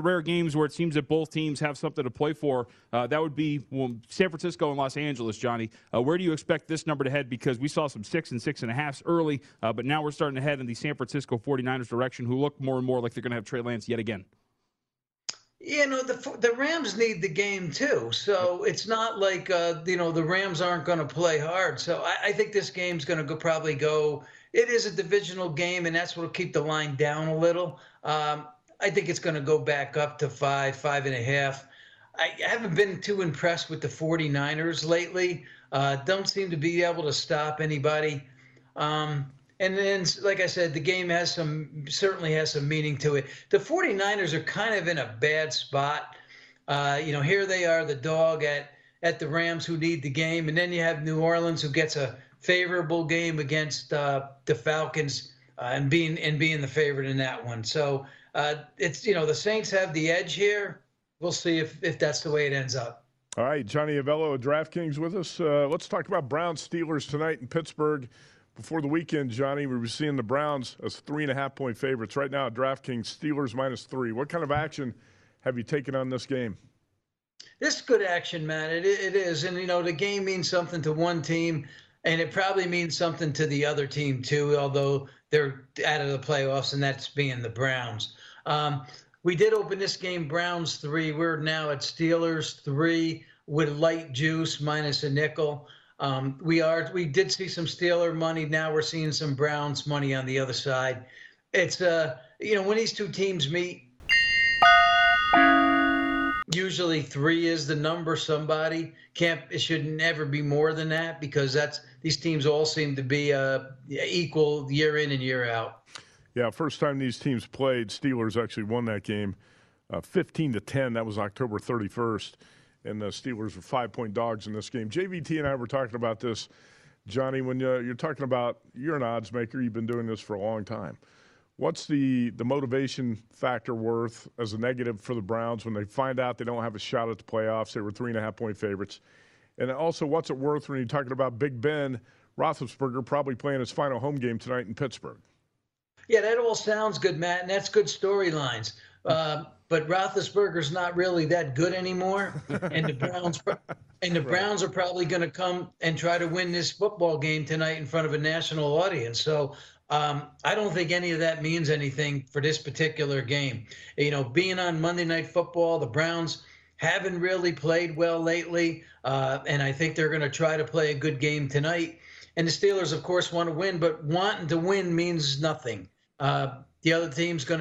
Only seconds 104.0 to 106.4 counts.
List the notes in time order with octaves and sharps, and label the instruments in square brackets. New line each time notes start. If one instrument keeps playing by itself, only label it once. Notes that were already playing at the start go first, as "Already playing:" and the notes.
[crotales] A#6 C7 F7
[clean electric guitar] F5 [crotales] D#6 F#6
[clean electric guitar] C#4 E4 F5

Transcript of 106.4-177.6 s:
usually three is the number. Somebody can't it should never be more than that because that's these teams all seem to be uh equal year in and year out. Yeah, first time these teams played, Steelers actually won that game, uh, fifteen to ten. That was October thirty first, and the Steelers were five point dogs in this game. JVT and I were talking about this. Johnny, when uh, you're talking about you're an odds maker, you've been doing this for a long time. What's the the motivation factor worth as a negative for the Browns when they find out they don't have a shot at the playoffs? They were three and a half point favorites, and also what's it worth when you're talking about Big Ben Roethlisberger probably playing his final home game tonight in Pittsburgh? Yeah, that all sounds good, Matt, and that's good storylines. Uh, but Roethlisberger's not really that good anymore, and the Browns and the Browns are probably going to come and try to win this football game tonight in front of a national audience. So Um, I don't think any of that means anything for this particular game. You know, being on Monday Night Football, the Browns haven't really played well lately, uh, and I think they're going to try to play a good game tonight. And the Steelers, of course, want to win, but wanting to win means nothing. Uh, the other team's going